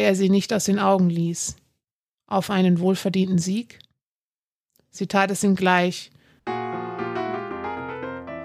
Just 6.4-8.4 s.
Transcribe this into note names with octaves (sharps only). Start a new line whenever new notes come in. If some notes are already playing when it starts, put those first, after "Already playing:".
A#2 F#4 G#4
F3
A#2 F4 G4
E4 F#4
G#3
F4 G4
F2 F4 G4
G#4 A#4
C3 G#4 A#4
A4 B4
F2 A#4 C5
E3 D5 E5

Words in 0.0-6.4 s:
er sie nicht aus den Augen ließ. Auf einen wohlverdienten Sieg? Sie tat es ihm gleich.